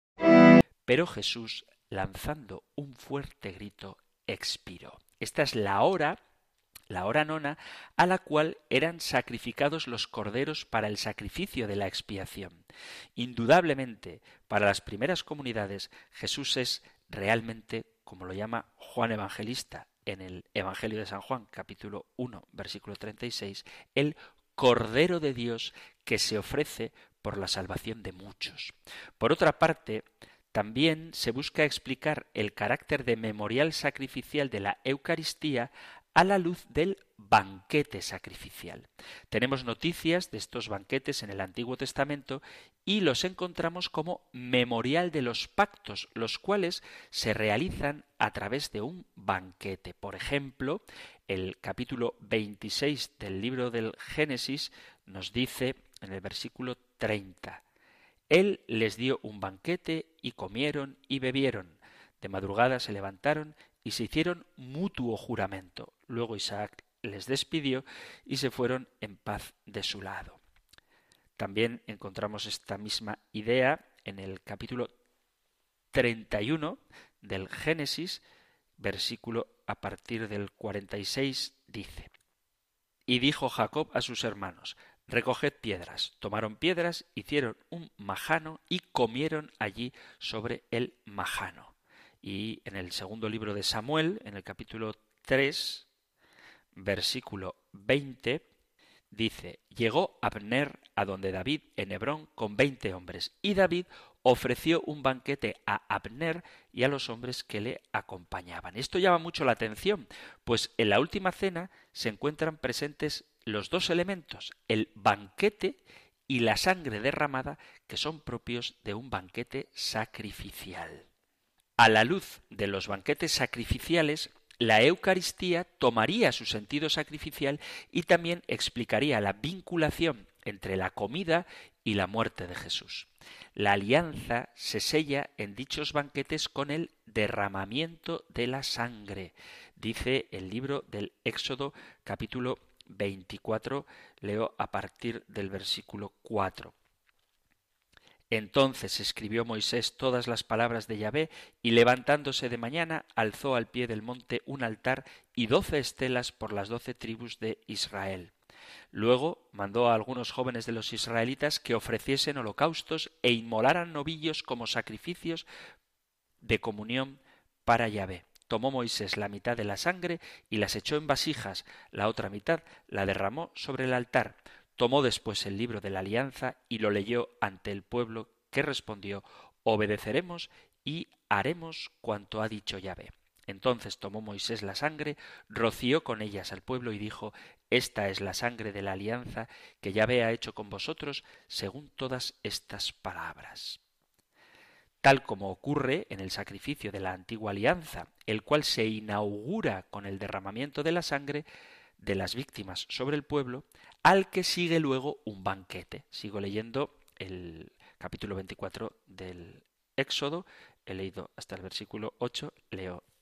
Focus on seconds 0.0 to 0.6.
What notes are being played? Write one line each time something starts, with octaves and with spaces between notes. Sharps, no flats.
E3 G3 B3 E4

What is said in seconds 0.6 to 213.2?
Pero Jesús, lanzando un fuerte grito, expiró. Esta es la hora, la hora nona, a la cual eran sacrificados los corderos para el sacrificio de la expiación. Indudablemente, para las primeras comunidades, Jesús es realmente, como lo llama Juan Evangelista en el Evangelio de San Juan, capítulo 1, versículo 36, el Cordero de Dios que se ofrece por la salvación de muchos. Por otra parte, también se busca explicar el carácter de memorial sacrificial de la Eucaristía a la luz del banquete sacrificial. Tenemos noticias de estos banquetes en el Antiguo Testamento y los encontramos como memorial de los pactos, los cuales se realizan a través de un banquete. Por ejemplo, el capítulo 26 del libro del Génesis nos dice en el versículo 30. Él les dio un banquete y comieron y bebieron. De madrugada se levantaron y se hicieron mutuo juramento. Luego Isaac les despidió y se fueron en paz de su lado. También encontramos esta misma idea en el capítulo 31 del Génesis, versículo a partir del 46, dice, Y dijo Jacob a sus hermanos, recoged piedras. Tomaron piedras, hicieron un majano y comieron allí sobre el majano. Y en el segundo libro de Samuel, en el capítulo 3, versículo 20, dice, llegó Abner a donde David en Hebrón con veinte hombres, y David ofreció un banquete a Abner y a los hombres que le acompañaban. Esto llama mucho la atención, pues en la última cena se encuentran presentes los dos elementos, el banquete y la sangre derramada, que son propios de un banquete sacrificial. A la luz de los banquetes sacrificiales, la Eucaristía tomaría su sentido sacrificial y también explicaría la vinculación entre la comida y la muerte de Jesús. La alianza se sella en dichos banquetes con el derramamiento de la sangre, dice el libro del Éxodo capítulo 24, leo a partir del versículo 4. Entonces escribió Moisés todas las palabras de Yahvé, y levantándose de mañana, alzó al pie del monte un altar y doce estelas por las doce tribus de Israel. Luego mandó a algunos jóvenes de los israelitas que ofreciesen holocaustos e inmolaran novillos como sacrificios de comunión para Yahvé. Tomó Moisés la mitad de la sangre y las echó en vasijas, la otra mitad la derramó sobre el altar. Tomó después el libro de la alianza y lo leyó ante el pueblo, que respondió Obedeceremos y haremos cuanto ha dicho Yahvé. Entonces tomó Moisés la sangre, roció con ellas al pueblo y dijo Esta es la sangre de la alianza que Yahvé ha hecho con vosotros según todas estas palabras. Tal como ocurre en el sacrificio de la antigua alianza, el cual se inaugura con el derramamiento de la sangre, de las víctimas sobre el pueblo, al que sigue luego un banquete. Sigo leyendo el capítulo 24 del Éxodo, he leído hasta el versículo 8, leo